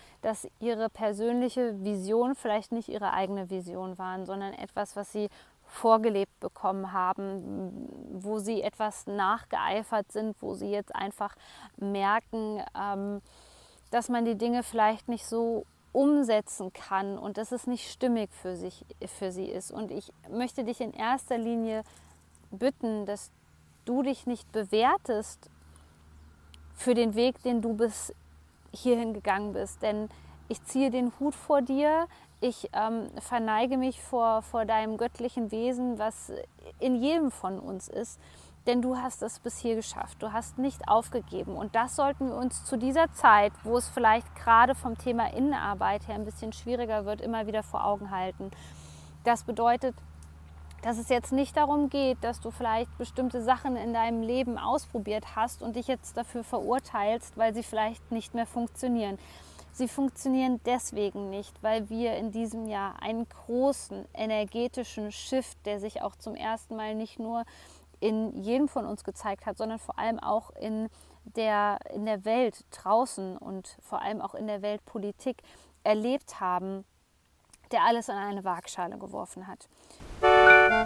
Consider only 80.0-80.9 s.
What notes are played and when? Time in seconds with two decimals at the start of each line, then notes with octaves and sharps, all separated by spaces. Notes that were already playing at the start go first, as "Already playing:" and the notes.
80.23 F#4 A4 D5
80.47 F#6 D7
80.70 A3 F5